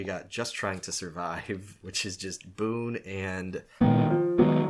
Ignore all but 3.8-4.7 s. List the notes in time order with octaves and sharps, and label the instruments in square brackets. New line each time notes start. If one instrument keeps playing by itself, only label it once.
[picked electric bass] A#2 G#3 B3 [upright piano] D#3
[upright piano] F3
[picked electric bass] D#3 G#3 B3 [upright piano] F#3